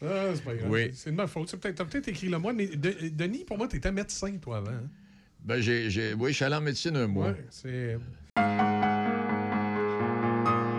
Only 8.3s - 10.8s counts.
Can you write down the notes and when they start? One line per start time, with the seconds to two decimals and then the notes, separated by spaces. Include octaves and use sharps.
8.37 G#2 F5
8.59 G#2 F#5
8.82 G#2 F#5
9.06 A#3
9.29 G#2
9.52 G#2
9.76 G#3
9.99 A#2
10.23 A#2
10.46 A#2 D#6